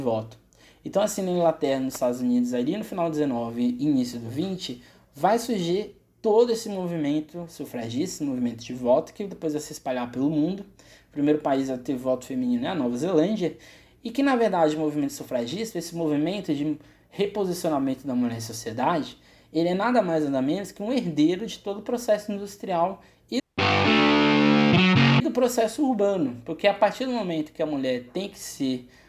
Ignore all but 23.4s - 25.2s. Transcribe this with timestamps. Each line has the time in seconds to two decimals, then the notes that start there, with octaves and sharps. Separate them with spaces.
23.58 G2 B3
23.85 A3 D4
24.73 F3 F#3
24.96 C#3 A#3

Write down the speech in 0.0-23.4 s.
voto. Então, assim, na Inglaterra, nos Estados Unidos, ali no final do 19 e início do 20, vai surgir todo esse movimento sufragista, esse movimento de voto, que depois vai se espalhar pelo mundo. Primeiro país a ter voto feminino é a Nova Zelândia, e que na verdade o movimento sufragista, esse movimento de reposicionamento da mulher em sociedade, ele é nada mais nada menos que um herdeiro de todo o processo industrial e